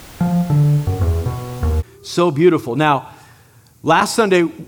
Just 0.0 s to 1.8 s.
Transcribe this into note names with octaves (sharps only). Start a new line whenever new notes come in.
F3
D3
F#2
E2
B2
D#2